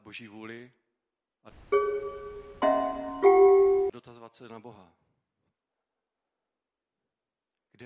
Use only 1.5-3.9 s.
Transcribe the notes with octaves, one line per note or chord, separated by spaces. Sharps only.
G#4 C#5
C#4 D#5 E5 F#5 A#5 C6
F4 G4 F#5 G5